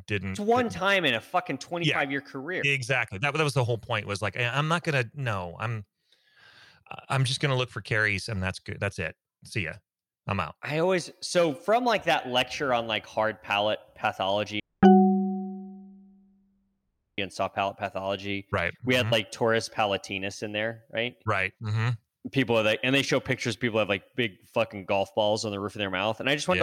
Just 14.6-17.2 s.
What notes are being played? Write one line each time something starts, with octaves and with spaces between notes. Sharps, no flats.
G3 F#4 F#5